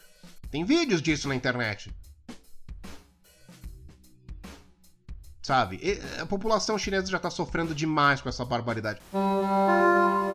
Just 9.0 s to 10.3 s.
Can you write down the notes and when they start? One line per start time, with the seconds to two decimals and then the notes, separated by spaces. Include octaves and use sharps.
9.13 G3
9.41 G3
9.68 F4
9.94 G3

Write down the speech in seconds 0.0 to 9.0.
Tem vídeos disso na internet. Sabe? E a população chinesa já tá sofrendo demais com essa barbaridade.